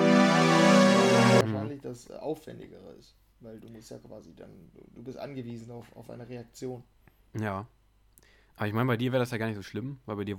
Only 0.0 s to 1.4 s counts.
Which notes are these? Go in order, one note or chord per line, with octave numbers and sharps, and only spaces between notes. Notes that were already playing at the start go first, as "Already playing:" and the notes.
Already playing: E3 G3 B3 D5
C#5
B2 G3 A#3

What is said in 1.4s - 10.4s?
wahrscheinlich das Aufwendigere ist. Weil du musst ja quasi dann, du bist angewiesen auf, auf eine Reaktion. Ja. Aber ich meine, bei dir wäre das ja gar nicht so schlimm, weil bei dir